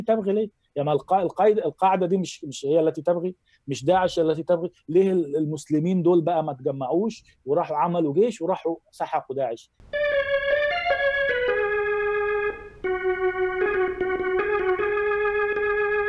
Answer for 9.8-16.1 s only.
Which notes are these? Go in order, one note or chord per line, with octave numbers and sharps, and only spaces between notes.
D5
C#5
D5
F5
C#5
B4
G#4
F#4
G#4
F#4
F#4
F#4
G#4
F#4
G#4
G#4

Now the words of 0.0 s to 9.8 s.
تبغي ليه؟ يعني القاعده القاعدة دي مش مش هي التي تبغي مش داعش التي تبغي. ليه المسلمين دول بقى ما تجمعوش وراحوا عملوا جيش وراحوا سحقوا داعش؟